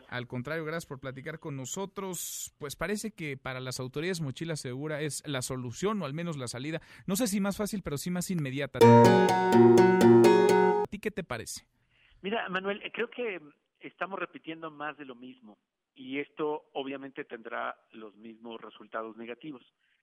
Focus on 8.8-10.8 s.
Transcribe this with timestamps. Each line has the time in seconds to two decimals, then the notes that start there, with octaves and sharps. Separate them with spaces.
8.81 A#2 A#4
9.04 F#3 G#4
9.29 F#3 F#4
9.52 A#2
9.78 F#3
10.01 A#2
10.24 F#3 G#4
10.49 F#3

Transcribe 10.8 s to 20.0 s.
¿A ti qué te parece? Mira, Manuel, creo que estamos repitiendo más de lo mismo y esto obviamente tendrá los mismos resultados negativos